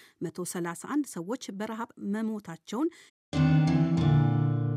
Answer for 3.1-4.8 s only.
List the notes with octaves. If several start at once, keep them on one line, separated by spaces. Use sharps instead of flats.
D#3 B3 C4 D4
E3
A#2 D3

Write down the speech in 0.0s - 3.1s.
131 ሰዎች በረሃብ መሞታቸውን